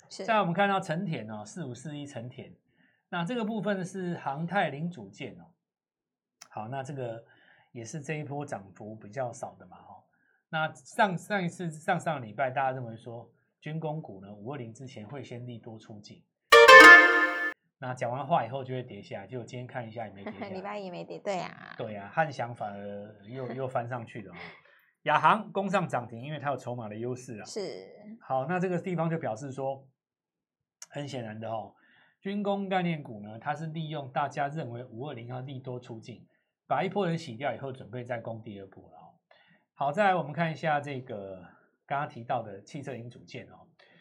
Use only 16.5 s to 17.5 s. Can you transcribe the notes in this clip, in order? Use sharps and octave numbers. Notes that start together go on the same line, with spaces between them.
A#4 D5
A4 C5
D#4
F4